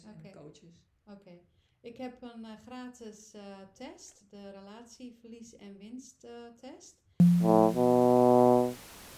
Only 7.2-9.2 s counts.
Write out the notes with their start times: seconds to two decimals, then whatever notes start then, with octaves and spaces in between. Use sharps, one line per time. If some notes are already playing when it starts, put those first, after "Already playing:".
Already playing: F3
7.43 A2
7.76 B2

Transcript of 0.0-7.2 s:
en coaches. Oké. Ik heb een eh, gratis test, de relatieverlies- en winsttest.